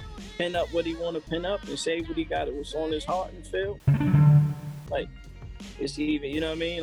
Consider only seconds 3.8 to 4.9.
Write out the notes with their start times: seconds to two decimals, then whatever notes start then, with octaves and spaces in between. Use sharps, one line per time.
3.87 C#3
3.94 A3
4.00 D4
4.07 F#3
4.13 D3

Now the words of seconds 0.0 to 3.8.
pin up what he want to pin up and say what he got what's on his heart and feel.